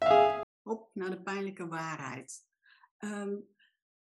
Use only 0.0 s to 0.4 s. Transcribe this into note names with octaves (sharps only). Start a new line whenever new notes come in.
G#4 E5 F5